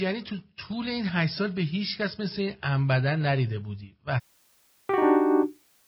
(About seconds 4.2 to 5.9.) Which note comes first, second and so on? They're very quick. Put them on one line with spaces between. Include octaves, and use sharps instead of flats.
G4 F#4 D#4 D4